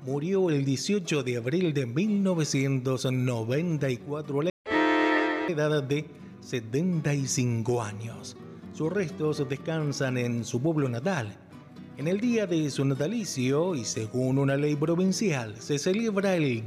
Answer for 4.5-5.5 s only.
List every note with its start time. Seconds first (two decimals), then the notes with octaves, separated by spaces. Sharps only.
4.67 D#4 F4 G4 A4 C5 E5